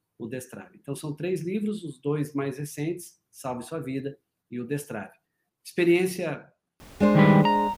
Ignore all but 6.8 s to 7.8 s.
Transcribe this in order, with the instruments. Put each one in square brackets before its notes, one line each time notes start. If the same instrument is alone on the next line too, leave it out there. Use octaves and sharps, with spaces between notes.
[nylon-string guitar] G#3 D4 C5
[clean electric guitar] D#3 G3 B4
A#5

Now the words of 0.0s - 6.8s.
o Destrave. Então, são três livros, os dois mais recentes, Salve Sua Vida e o Destrave. Experiência